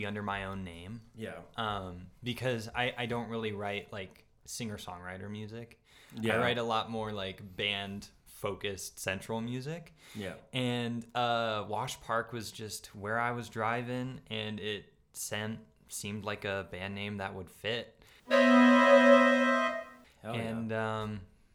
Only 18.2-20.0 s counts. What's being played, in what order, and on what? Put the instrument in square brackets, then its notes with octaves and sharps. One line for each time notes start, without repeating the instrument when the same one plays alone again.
[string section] B3 [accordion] C5 D#5 E5 [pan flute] C#5